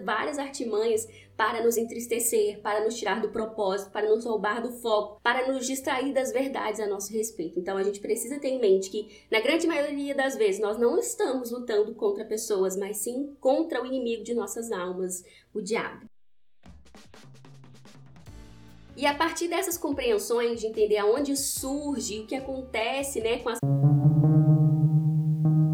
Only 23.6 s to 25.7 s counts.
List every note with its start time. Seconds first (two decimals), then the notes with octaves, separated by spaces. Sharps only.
23.63 C#3
23.83 D3
24.04 D#3
24.24 D#3
25.45 D#3